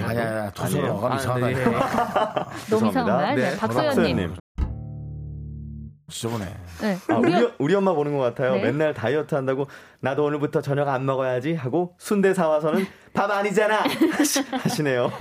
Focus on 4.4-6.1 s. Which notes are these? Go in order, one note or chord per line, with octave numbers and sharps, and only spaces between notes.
D2 A2